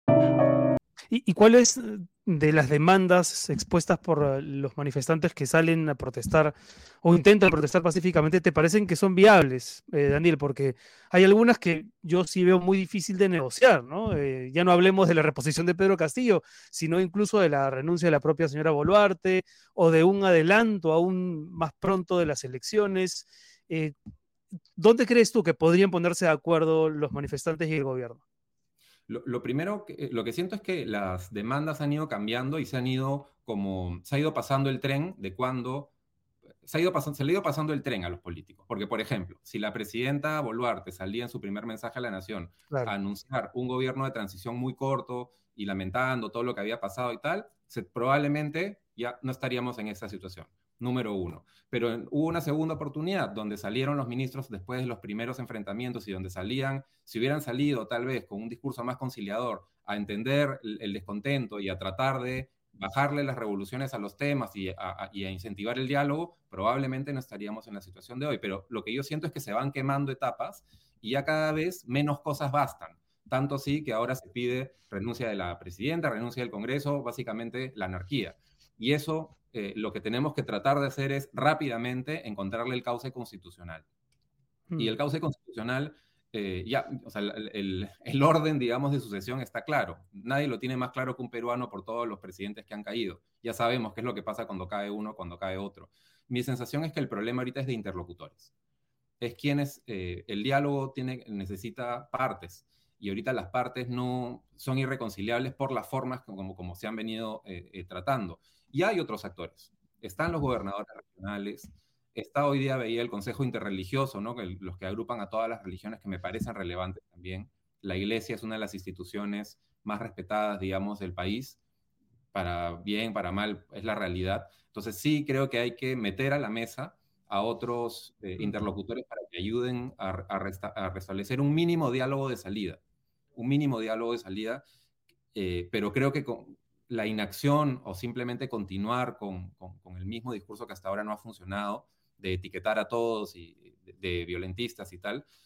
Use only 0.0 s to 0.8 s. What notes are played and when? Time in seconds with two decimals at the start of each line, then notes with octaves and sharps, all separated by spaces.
0.08 C2 C3 D#3 D5 E5
0.39 C#5 D#5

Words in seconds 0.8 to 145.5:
¿Y, cuál es de las demandas expuestas por los manifestantes que salen a protestar o intentan protestar pacíficamente, te parecen que son viables, eh, Daniel? Porque hay algunas que yo sí veo muy difícil de negociar, ¿no? Eh, ya no hablemos de la reposición de Pedro Castillo, sino incluso de la renuncia de la propia señora Boluarte o de un adelanto aún más pronto de las elecciones. Eh, ¿Dónde crees tú que podrían ponerse de acuerdo los manifestantes y el gobierno? Lo, primero, que, eh, lo que siento es que las demandas han ido cambiando y se han ido como, se ha ido pasando el tren de cuando, se ha ido pasando, se le ha ido pasando el tren a los políticos. Porque, por ejemplo, si la presidenta Boluarte salía en su primer mensaje a la nación a anunciar un gobierno de transición muy corto y lamentando todo lo que había pasado y tal, probablemente ya no estaríamos en esa situación número uno. Pero hubo una segunda oportunidad donde salieron los ministros después de los primeros enfrentamientos y donde salían, si hubieran salido tal vez con un discurso más conciliador a entender el, descontento y a tratar de bajarle las revoluciones a los temas y a, incentivar el diálogo, probablemente no estaríamos en la situación de hoy. Pero lo que yo siento es que se van quemando etapas y ya cada vez menos cosas bastan. Tanto así que ahora se pide renuncia de la presidenta, renuncia del Congreso, básicamente la anarquía. Y eso eh, lo que tenemos que tratar de hacer es rápidamente encontrarle el cauce constitucional. Y hmm. el cauce constitucional, eh, ya, o sea, el, el, orden, digamos, de sucesión está claro. Nadie lo tiene más claro que un peruano por todos los presidentes que han caído. Ya sabemos qué es lo que pasa cuando cae uno, cuando cae otro. Mi sensación es que el problema ahorita es de interlocutores. Es quienes eh, el diálogo tiene, necesita partes y ahorita las partes no son irreconciliables por las formas como, como se han venido tratando. Y hay otros actores. Están los gobernadores regionales, está hoy día, veía el Consejo Interreligioso, ¿no? los que agrupan a todas las religiones que me parecen relevantes también. La iglesia es una de las instituciones más respetadas, digamos, del país. Para bien, para mal, es la realidad. Entonces sí creo que hay que meter a la mesa a otros eh, interlocutores para que ayuden a, a, restablecer un mínimo diálogo de salida. Un mínimo diálogo de salida, eh, pero creo que con, la inacción o simplemente continuar con, el mismo discurso que hasta ahora no ha funcionado, de etiquetar a todos y de, violentistas y tal,